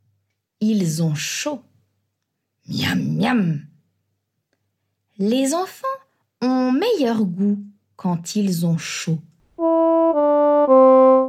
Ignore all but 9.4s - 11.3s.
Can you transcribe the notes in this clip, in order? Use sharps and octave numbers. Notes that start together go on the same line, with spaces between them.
E4
D4
C4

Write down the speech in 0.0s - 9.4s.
Ils ont chaud. Miam miam Les enfants ont meilleur goût quand ils ont chaud.